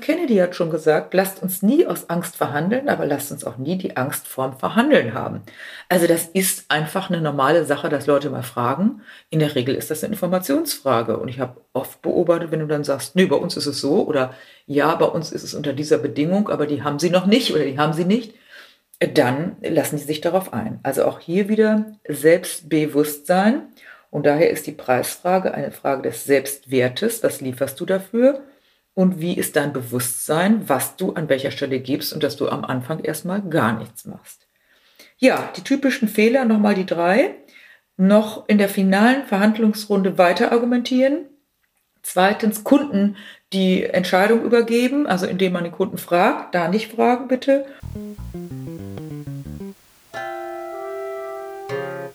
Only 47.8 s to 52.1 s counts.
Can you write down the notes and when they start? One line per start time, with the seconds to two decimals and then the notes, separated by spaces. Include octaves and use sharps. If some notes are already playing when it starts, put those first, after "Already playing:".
47.83 D#1
47.95 G#3
48.18 A#1
48.34 F3
48.51 C3
48.67 E3
48.79 G2
48.99 D#3
49.11 D3
49.27 C#3
49.45 D2
49.60 G3
50.14 F4 E5 G5
50.73 G4
51.69 C#3 F3